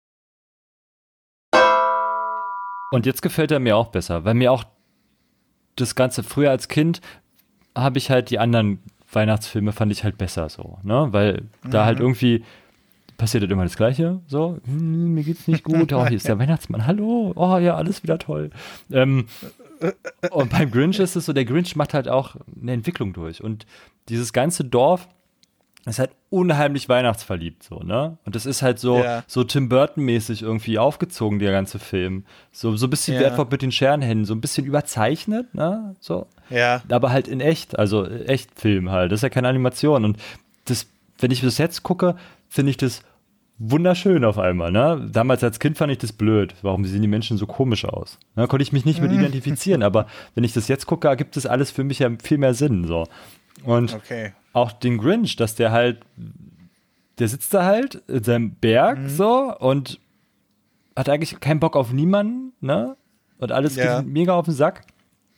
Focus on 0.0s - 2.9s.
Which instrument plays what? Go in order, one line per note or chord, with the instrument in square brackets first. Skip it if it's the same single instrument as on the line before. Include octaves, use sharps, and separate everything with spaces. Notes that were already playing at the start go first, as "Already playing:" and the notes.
[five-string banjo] A3 C5 [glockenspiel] B5 D6 F6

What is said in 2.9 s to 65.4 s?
Und jetzt gefällt er mir auch besser, weil mir auch das Ganze früher als Kind habe ich halt die anderen Weihnachtsfilme fand ich halt besser so, ne? Weil mhm. da halt irgendwie passiert halt immer das Gleiche, so, hm, mir geht's nicht gut, oh, hier ist der Weihnachtsmann, hallo, oh ja, alles wieder toll. Ähm, und beim Grinch ist es so, der Grinch macht halt auch eine Entwicklung durch und dieses ganze Dorf ist halt unheimlich weihnachtsverliebt, so, ne? Und das ist halt so, ja. so Tim Burton-mäßig irgendwie aufgezogen, der ganze Film. So, so ein bisschen ja. wie Edward mit den Scherenhänden, so ein bisschen überzeichnet, ne? So. Ja. Aber halt in echt, also echt Film halt. Das ist ja keine Animation. Und das, wenn ich das jetzt gucke, finde ich das wunderschön auf einmal, ne? Damals als Kind fand ich das blöd. Warum sehen die Menschen so komisch aus? Da konnte ich mich nicht mit mhm. identifizieren, aber wenn ich das jetzt gucke, ergibt das alles für mich ja viel mehr Sinn, so. Und okay auch den Grinch, dass der halt, der sitzt da halt in seinem Berg mhm. so und hat eigentlich keinen Bock auf niemanden, ne? Und alles ja. geht mega auf den Sack.